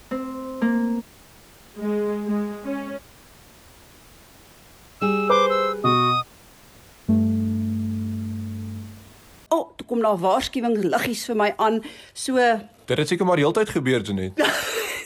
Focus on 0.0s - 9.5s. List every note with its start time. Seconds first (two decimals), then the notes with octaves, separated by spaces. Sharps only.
0.11 C4
0.62 A#3
1.78 G#3
2.28 G#3
2.66 C#4
5.01 G3 G#4 E6
5.30 B4 C5 D6
5.50 E6
5.84 B2 F#4 D#6
7.08 G2 A3